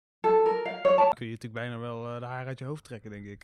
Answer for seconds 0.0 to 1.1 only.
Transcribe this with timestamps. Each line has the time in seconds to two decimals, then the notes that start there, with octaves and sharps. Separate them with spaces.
0.24 A4
0.46 A#4
0.65 F5
0.85 C#5
0.98 A5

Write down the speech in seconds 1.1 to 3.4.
kun je natuurlijk bijna wel eh, de haar uit je hoofd trekken, denk ik.